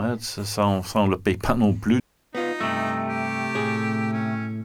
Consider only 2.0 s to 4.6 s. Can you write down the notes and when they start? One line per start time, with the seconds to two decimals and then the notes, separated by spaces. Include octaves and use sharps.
2.35 B3 D#4 F4
2.61 G2 C3 A3
3.09 G4
3.55 A2 G#4
4.13 C#4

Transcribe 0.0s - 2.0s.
Hein. Ça, on ne le paye pas non plus.